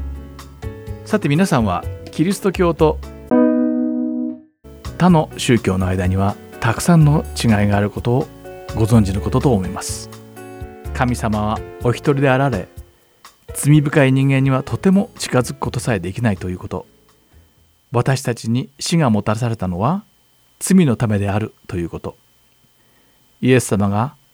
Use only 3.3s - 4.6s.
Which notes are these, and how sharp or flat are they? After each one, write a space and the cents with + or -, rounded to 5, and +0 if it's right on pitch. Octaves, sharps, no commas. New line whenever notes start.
B3 +0 D#4 +0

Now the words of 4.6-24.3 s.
他の宗教の間にはたくさんの違いがあることをご存知のことと思います。神様はお一人であられ罪深い人間にはとても近づくことさえできないということ。私たちに死がもたらされたのは罪のためであるということ。イエス様が